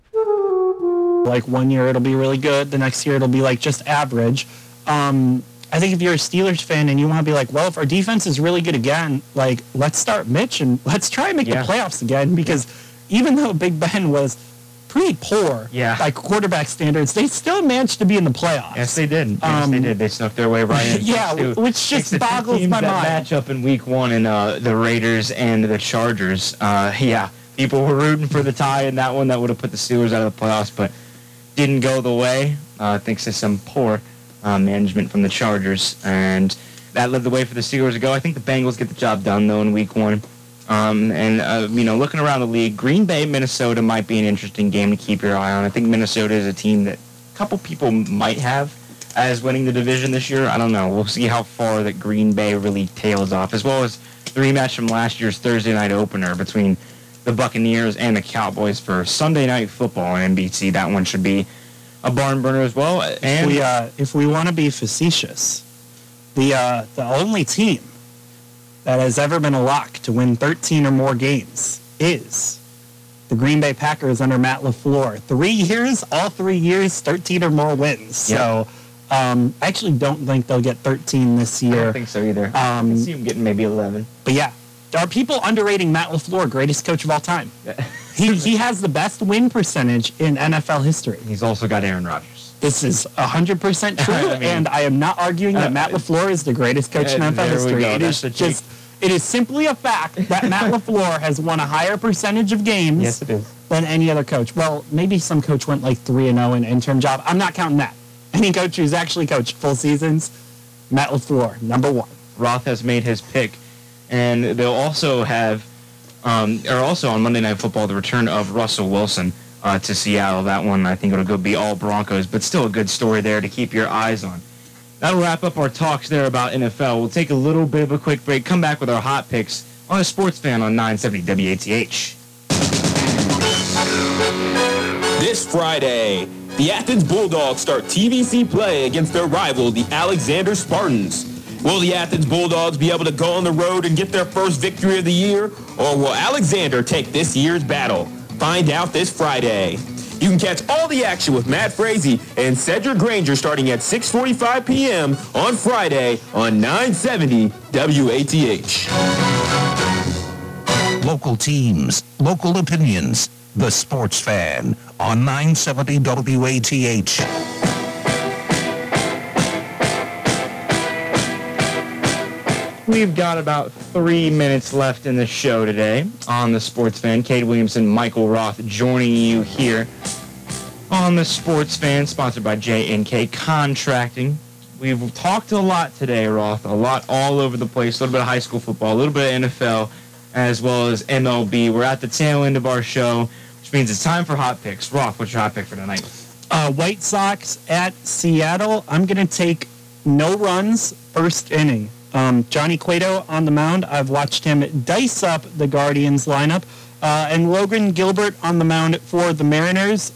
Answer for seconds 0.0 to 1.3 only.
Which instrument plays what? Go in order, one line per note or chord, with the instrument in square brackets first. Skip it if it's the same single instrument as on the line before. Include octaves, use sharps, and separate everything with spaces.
[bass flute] A4
G#4
G4
F#4
F4